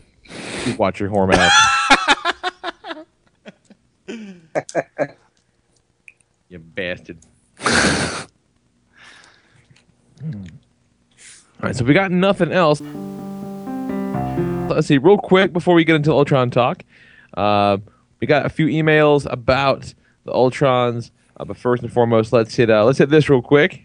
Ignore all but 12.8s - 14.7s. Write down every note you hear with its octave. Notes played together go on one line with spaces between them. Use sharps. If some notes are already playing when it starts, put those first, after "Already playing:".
Already playing: D3
G3
G3
G3
C4
G3
C2
F3